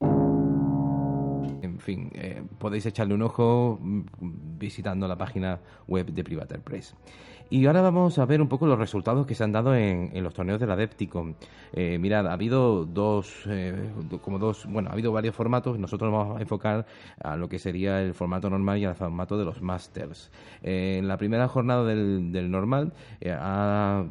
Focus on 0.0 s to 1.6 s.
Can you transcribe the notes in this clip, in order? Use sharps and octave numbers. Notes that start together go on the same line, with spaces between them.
G#1 C#2 C#3